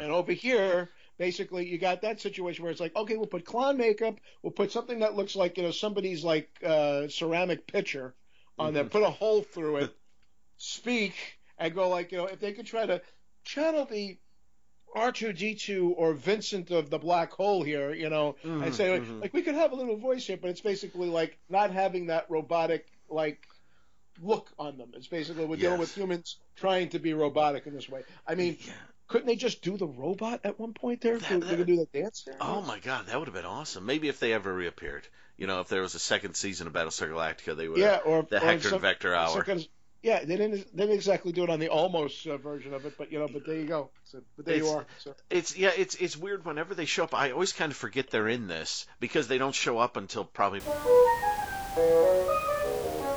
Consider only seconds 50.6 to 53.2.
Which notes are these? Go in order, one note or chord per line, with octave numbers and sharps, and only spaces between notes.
D4
B4
A#5
G#5
G5
E3
F#3
D#6
D5
C#2
D#2
C#4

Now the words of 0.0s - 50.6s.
And over here, basically, you got that situation where it's like, okay, we'll put clown makeup, we'll put something that looks like you know somebody's like uh, ceramic pitcher on there, put a hole through it, speak, and go like you know if they could try to channel the R2D2 or Vincent of the black hole here, you know, Mhm, and say like, mhm. like we could have a little voice here, but it's basically like not having that robotic like look on them. It's basically we're dealing with humans trying to be robotic in this way. I mean, Yeah. Couldn't they just do the robot at one point there? That- They- could do that dance there? Oh my God, that would have been awesome. Maybe if they ever reappeared. You know, if there was a second season of Battlestar Galactica, they would. Yeah, or the or Hector some- and Vector hour. kind of- yeah, they didn't they didn't exactly do it on the almost uh, version of it, but you know, but there you go. So, but there you are. So. It's yeah, it's it's weird whenever they show up. I always kind of forget they're in this because they don't show up until probably